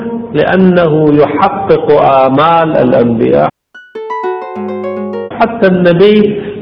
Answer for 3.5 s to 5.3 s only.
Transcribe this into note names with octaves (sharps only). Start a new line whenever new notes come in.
F#6
A4
B5
F#4
C5
G#2
C5
C#5
G#3
A#4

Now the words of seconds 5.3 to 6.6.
حتى النبي